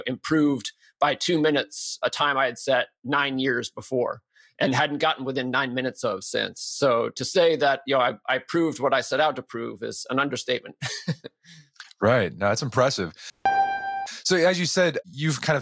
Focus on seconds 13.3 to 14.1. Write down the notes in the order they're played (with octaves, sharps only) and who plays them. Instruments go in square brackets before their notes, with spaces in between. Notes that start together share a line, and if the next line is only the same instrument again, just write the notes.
[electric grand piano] G5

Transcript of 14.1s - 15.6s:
So as you said, you've kind of